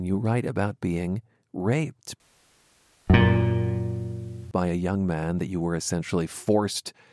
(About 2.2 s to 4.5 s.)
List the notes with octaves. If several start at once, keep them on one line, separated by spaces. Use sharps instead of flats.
F#2 A#2